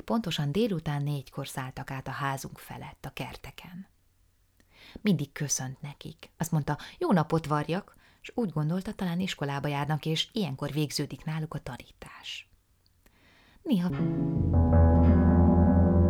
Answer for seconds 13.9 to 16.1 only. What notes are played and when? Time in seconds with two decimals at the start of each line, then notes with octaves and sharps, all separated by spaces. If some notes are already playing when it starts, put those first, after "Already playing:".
Already playing: C#3
13.99 E3
14.18 C#3
14.36 F1
14.54 E2
14.73 E2
14.91 F2
15.09 G3
15.28 F2
15.46 G3
15.64 F2
15.83 F2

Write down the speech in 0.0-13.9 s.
pontosan délután négykor szálltak át a házunk felett a kerteken. Mindig köszönt nekik. Azt mondta, jó napot varjak, és úgy gondolta, talán iskolába járnak, és ilyenkor végződik náluk a tanítás. Néha